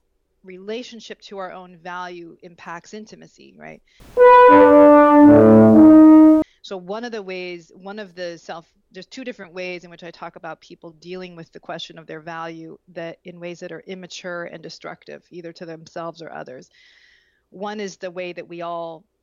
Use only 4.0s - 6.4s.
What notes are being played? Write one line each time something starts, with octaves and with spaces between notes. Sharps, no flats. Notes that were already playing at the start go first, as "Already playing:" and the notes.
B4
D4
A2
D#4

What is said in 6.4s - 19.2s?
So one of the ways, one of the self, there's two different ways in which I talk about people dealing with the question of their value that in ways that are immature and destructive, either to themselves or others. One is the way that we all